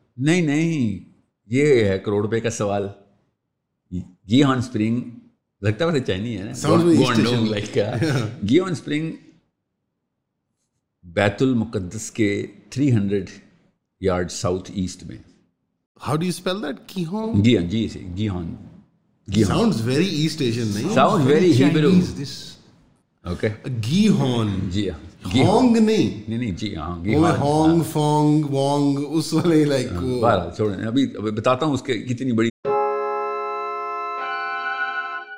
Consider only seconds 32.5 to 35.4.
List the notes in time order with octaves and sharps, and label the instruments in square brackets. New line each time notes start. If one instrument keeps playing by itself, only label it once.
[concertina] F4 E6 [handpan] G#4 C#5
[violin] G5 F#6